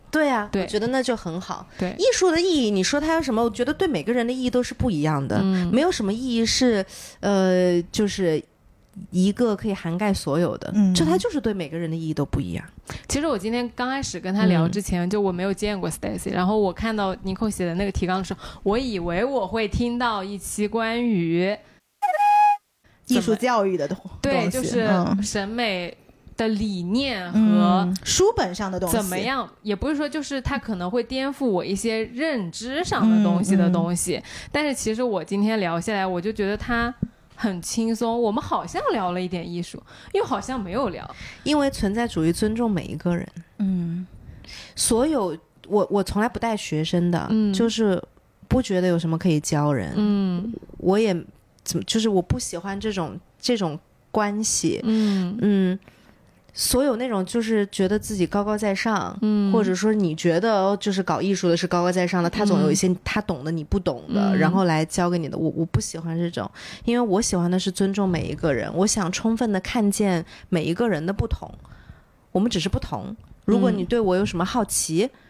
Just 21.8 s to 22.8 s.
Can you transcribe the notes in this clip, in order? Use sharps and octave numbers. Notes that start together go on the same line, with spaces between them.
G#5
F#5
D#5
G#5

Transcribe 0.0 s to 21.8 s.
对啊，对我觉得那就很好。对艺术的意义，你说它有什么？我觉得对每个人的意义都是不一样的，嗯没有什么意义是，呃，就是一个可以涵盖所有的。嗯就它就是对每个人的意义都不一样。其实我今天刚开始跟他聊嗯之前，就我没有见过 Stacy，然后我看到 Nico 写的那个提纲的时候，我以为我会听到一期关于